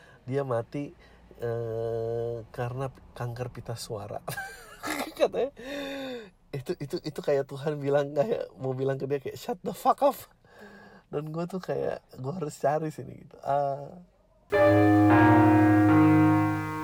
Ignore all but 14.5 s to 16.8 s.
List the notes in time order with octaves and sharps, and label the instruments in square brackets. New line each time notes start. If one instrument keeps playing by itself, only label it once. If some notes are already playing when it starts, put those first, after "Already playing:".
[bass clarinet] G#2 [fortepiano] G#4 D5
[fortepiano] A#2
D#3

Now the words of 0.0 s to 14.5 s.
Dia mati uh, karena kanker pita suara. Katanya itu itu itu kayak Tuhan bilang kayak mau bilang ke dia kayak shut the fuck up. Dan gue tuh kayak gue harus cari sini gitu. Uh,